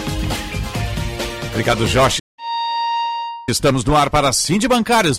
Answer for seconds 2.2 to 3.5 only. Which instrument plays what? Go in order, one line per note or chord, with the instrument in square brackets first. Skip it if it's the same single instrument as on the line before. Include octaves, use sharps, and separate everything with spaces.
[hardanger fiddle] A#5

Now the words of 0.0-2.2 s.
Obrigado, Josh.